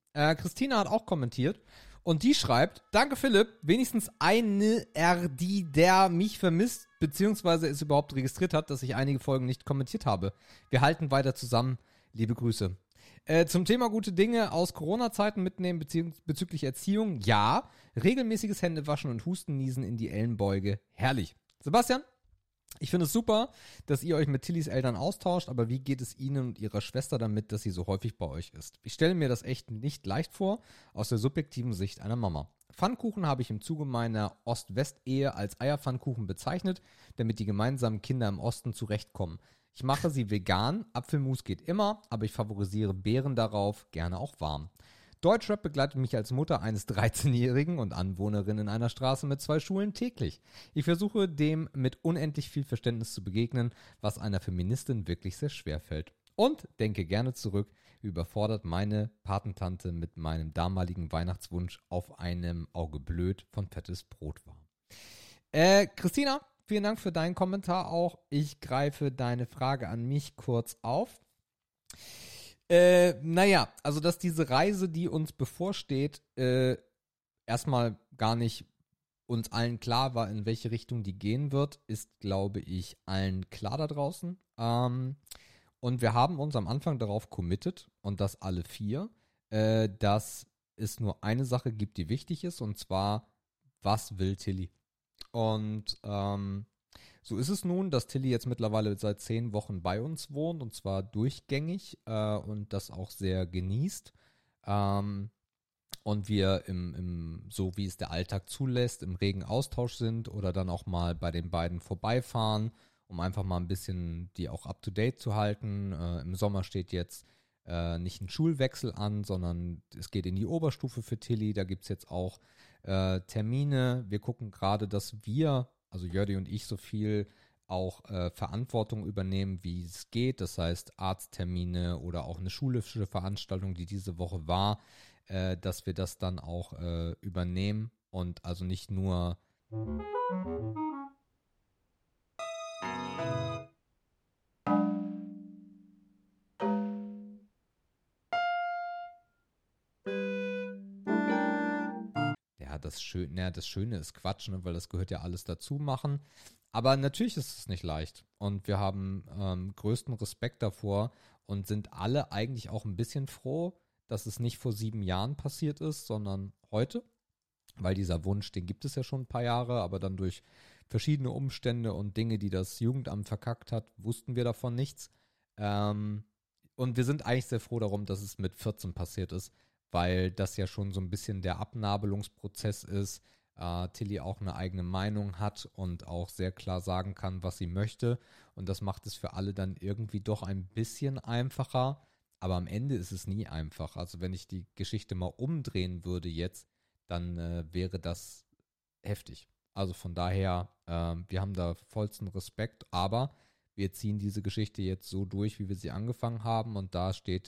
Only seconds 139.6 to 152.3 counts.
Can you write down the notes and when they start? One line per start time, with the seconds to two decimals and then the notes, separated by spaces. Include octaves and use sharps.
139.72 A2
139.85 D2
139.99 G#4
140.15 B4
140.31 F#3
140.45 E2
140.59 A2
140.75 D#4
140.92 C#4
142.39 E5 D#6
142.82 F#2 C#3 B3 C7
143.18 F#2 A#2 C#3 E4 B4 E5
144.67 F#3 G#3 D4 D5 F#5 G#5
146.60 G#3 G4 B4 C#5 A#5
148.33 F5
150.06 G3 B4
151.07 G3 A3 D4 E4
151.28 C#4 A#4 G5
152.16 A#2 D3 F5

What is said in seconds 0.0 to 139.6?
Äh, Christina hat auch kommentiert und die schreibt, danke Philipp, wenigstens eine RD, der mich vermisst, beziehungsweise es überhaupt registriert hat, dass ich einige Folgen nicht kommentiert habe. Wir halten weiter zusammen. Liebe Grüße. Äh, zum Thema gute Dinge aus Corona-Zeiten mitnehmen bezüglich Erziehung. Ja, regelmäßiges Händewaschen und Hustenniesen in die Ellenbeuge. Herrlich. Sebastian, ich finde es super, dass ihr euch mit Tillys Eltern austauscht, aber wie geht es Ihnen und Ihrer Schwester damit, dass sie so häufig bei euch ist? Ich stelle mir das echt nicht leicht vor, aus der subjektiven Sicht einer Mama. Pfannkuchen habe ich im Zuge meiner Ost-West-Ehe als Eierpfannkuchen bezeichnet, damit die gemeinsamen Kinder im Osten zurechtkommen. Ich mache sie vegan, Apfelmus geht immer, aber ich favorisiere Beeren darauf, gerne auch warm. Deutschrap begleitet mich als Mutter eines 13-Jährigen und Anwohnerin in einer Straße mit zwei Schulen täglich. Ich versuche dem mit unendlich viel Verständnis zu begegnen, was einer Feministin wirklich sehr schwer fällt. Und denke gerne zurück, überfordert meine Patentante mit meinem damaligen Weihnachtswunsch auf einem Auge blöd von fettes Brot war. Äh, Christina, vielen Dank für deinen Kommentar auch. Ich greife deine Frage an mich kurz auf. Äh, naja, also dass diese Reise, die uns bevorsteht, äh, erstmal gar nicht uns allen klar war, in welche Richtung die gehen wird, ist, glaube ich, allen klar da draußen. Ähm, und wir haben uns am Anfang darauf committed, und das alle vier, äh, dass es nur eine Sache gibt, die wichtig ist, und zwar, was will Tilly? Und ähm, so ist es nun, dass Tilly jetzt mittlerweile seit zehn Wochen bei uns wohnt und zwar durchgängig äh, und das auch sehr genießt. Ähm, und wir im, im, so wie es der Alltag zulässt, im regen Austausch sind oder dann auch mal bei den beiden vorbeifahren, um einfach mal ein bisschen die auch up to date zu halten. Äh, Im Sommer steht jetzt äh, nicht ein Schulwechsel an, sondern es geht in die Oberstufe für Tilly. Da gibt's jetzt auch äh, Termine. Wir gucken gerade, dass wir also Jördi und ich, so viel auch äh, Verantwortung übernehmen, wie es geht. Das heißt Arzttermine oder auch eine schulische Veranstaltung, die diese Woche war, äh, dass wir das dann auch äh, übernehmen und also nicht nur,